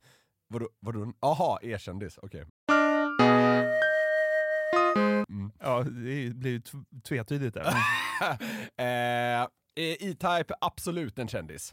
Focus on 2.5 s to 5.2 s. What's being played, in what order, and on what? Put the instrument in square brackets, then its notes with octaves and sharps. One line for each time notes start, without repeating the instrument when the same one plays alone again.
[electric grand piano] D4 D6 F6 [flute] D#5
[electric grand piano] B2 B3 G#4 [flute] D#5
[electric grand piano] G6
F4 D#6
[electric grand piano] G#3 [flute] C5